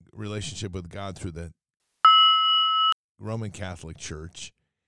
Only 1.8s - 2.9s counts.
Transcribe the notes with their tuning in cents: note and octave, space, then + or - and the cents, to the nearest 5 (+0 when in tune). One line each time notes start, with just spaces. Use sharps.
E6 -25